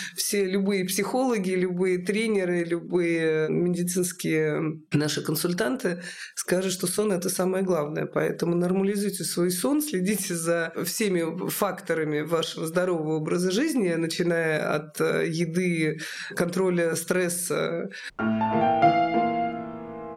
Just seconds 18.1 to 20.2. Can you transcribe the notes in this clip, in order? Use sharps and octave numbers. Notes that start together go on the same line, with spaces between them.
A2 F6
A5
E3 A#3 E4
G5
E3 F5
A#3 F4